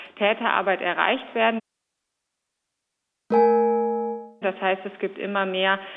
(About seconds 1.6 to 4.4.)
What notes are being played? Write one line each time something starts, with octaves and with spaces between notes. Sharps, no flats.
A3 A#4 G#5